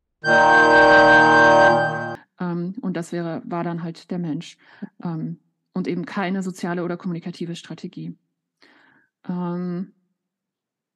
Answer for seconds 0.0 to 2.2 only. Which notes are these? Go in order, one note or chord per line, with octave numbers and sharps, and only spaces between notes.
A#2 D#3 G6